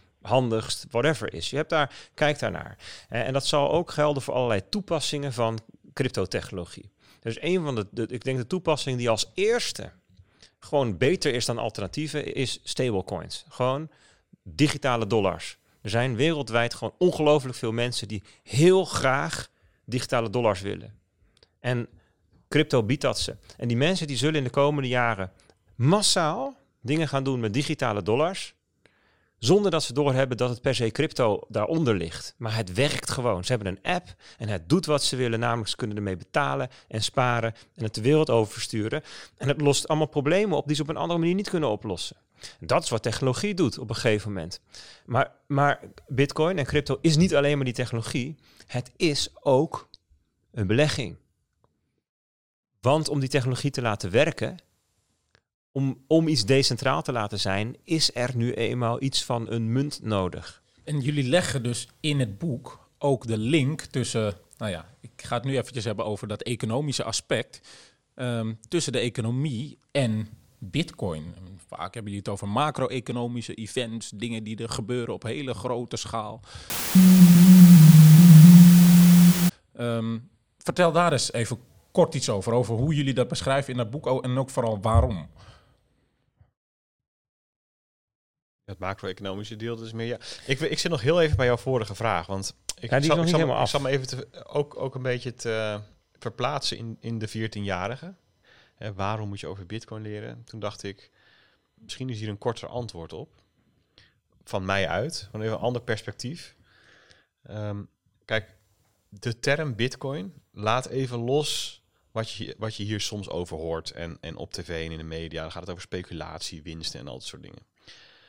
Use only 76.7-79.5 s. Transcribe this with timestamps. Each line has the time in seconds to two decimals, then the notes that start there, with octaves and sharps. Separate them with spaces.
76.95 F#3
77.20 F3
77.35 F3
77.44 F#3
77.60 F3
77.77 D#3
77.94 D#3
78.18 F3
78.31 D#3
78.44 F3